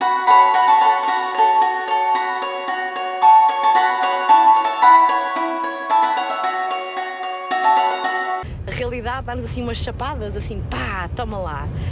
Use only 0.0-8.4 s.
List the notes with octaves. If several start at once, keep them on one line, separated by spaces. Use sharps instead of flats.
F#4 F#5 B5
A4 C#5 F#5 B5
F#4 F#5 B5
A5 C#6
A4 C#5 F#5 B5
C#6
F#4 F#5 B5
A4 C#5
F#4
A4 C#5
F#4 F#5 B5
C#5
F#4
C#5
F#4 A5 C#6
C#5 C#6
A5 C#6
F#4 F#5 B5
C#5 F#5 B5
E4 A5 C#6
C#5
E5 A5
E4 F#5 B5
C#5
E4
C#5
E4 E5 A5
F#5 B5
C#5 F#5
E5
F#4
C#5
F#4
C#5
F#4 E5
E5 A5
C#5 F#5 B5
F#5
F#4 E5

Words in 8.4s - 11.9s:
a realidade dá-nos assim umas chapadas, assim, pá, toma lá.